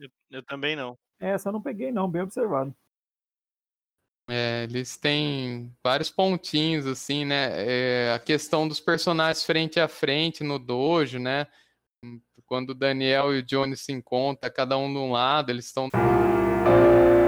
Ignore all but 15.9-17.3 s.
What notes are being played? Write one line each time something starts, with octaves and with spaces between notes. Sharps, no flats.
C2 A#2 A#3
A#1 A#2 F3 C4 F4 D5 D6